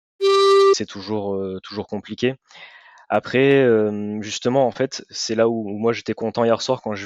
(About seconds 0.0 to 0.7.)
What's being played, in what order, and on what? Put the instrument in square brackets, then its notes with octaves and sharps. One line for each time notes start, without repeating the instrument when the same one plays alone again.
[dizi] G4